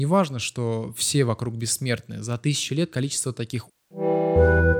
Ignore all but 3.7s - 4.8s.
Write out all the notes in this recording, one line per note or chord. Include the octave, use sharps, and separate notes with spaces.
E3 G3
E2 B4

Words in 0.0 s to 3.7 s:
неважно, что все вокруг бессмертны, за тысячи лет количество таких